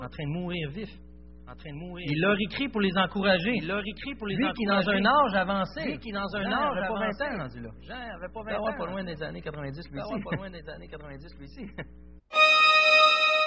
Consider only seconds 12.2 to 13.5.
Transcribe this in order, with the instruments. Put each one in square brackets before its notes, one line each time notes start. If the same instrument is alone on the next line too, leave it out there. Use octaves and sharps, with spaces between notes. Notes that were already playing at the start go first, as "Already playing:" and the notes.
[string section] D#5 D#6 E6